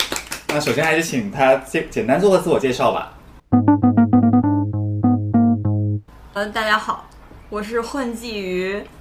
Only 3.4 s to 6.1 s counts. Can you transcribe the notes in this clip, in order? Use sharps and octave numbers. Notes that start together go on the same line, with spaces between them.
G#2 B3
D4
G#2 B3
A#3
G#2 B3
A#3
B3
G#2 D4
G#2
G#2 B3
G#2 A#3
G#2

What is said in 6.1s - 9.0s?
嗯，大家好，我是混迹于